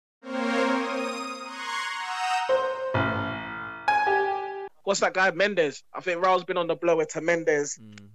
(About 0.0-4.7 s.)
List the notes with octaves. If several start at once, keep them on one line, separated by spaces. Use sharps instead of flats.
A#3 C4 A#4 C5 C#5
D#6 D#7
A#5 C6 C#6 F#6 G#6
F#5 A#5 D#6 E6 G6 E7
C5
A1
G#5
G4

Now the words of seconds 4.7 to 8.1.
what's that guy Mendes? I think Raul's been on the blower to Mendes, Mm.